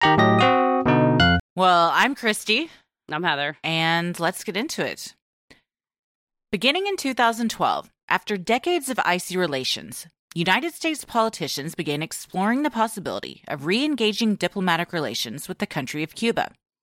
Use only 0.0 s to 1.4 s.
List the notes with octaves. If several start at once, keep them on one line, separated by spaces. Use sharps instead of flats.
D#3 G4 A#5
A2 F#3 G4 D#5 A#6
C4 F#4 D#6
B2 D3 D#4
F2 F5 F#6